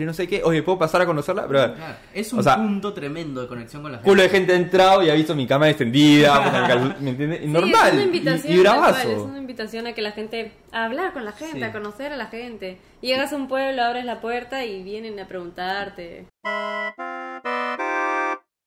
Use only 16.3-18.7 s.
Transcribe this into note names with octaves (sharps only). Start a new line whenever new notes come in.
G#3 E5 B5 C6
C4 F4 F5
B3 B4 D5 D#5 C6 E6
D#4 F4 G4 C5 D6